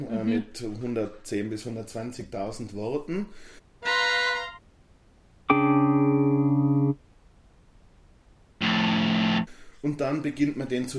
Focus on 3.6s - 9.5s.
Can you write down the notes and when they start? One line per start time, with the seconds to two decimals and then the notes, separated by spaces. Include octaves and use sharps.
3.84 B4 F5 A#5 C6
5.50 C#3 D4 G#4 G5 D6
8.61 F2 A2